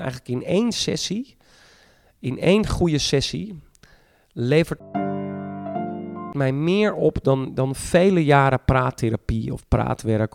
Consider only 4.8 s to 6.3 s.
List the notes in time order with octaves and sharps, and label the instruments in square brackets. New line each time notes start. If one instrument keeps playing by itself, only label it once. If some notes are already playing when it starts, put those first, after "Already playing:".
Already playing: [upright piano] G2 D3 G3 E5
G2 D3 G3 F5
E5
G2 F3 A3 F5
C6